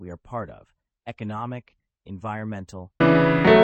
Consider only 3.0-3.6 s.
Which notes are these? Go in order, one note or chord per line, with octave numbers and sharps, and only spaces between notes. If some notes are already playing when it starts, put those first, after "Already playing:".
Already playing: C#3 E3 B3 D4
F#3 A3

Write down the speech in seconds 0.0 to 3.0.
we are part of, economic, environmental,